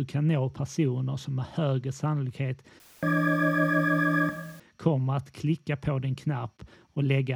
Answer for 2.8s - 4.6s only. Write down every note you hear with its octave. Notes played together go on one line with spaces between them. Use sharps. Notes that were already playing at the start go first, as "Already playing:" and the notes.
E3 D4 C#5 D#5 D6 G#6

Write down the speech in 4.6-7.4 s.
kommer att klicka på din knapp och lägga